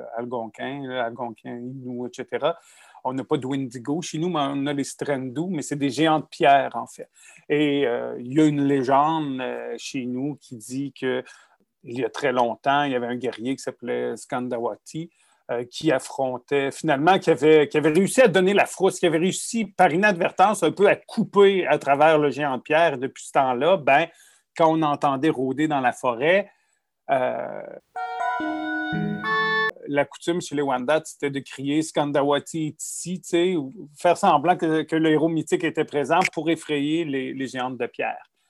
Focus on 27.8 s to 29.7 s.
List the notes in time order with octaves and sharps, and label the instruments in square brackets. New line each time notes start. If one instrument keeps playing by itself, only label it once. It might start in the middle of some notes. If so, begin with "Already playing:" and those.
[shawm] A#4 [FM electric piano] F#5
[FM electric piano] F5 B5 [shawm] F#5
[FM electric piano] D#4
E3 G#3
[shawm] A4 [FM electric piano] C#6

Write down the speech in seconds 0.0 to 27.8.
algonquins, algonquins, Inuits, etc. On n'a pas de Wendigo chez nous, mais on a les Strendu, mais c'est des géants de pierre, en fait. Et euh, il y a une légende chez nous qui dit que il y a très longtemps, il y avait un guerrier qui s'appelait Skandawati, euh, qui affrontait, finalement, qui avait, qui avait réussi à donner la frousse, qui avait réussi par inadvertance un peu à couper à travers le géant de pierre. Depuis ce temps-là, ben, quand on entendait rôder dans la forêt, euh,